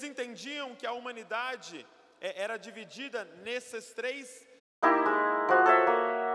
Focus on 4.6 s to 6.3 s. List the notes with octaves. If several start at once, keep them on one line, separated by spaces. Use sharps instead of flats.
A#3 D#4 E4 G4
G#3
F3 F#4
A4 C#5 E5
A#3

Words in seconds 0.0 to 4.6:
entendiam que a humanidade é, era dividida nessas três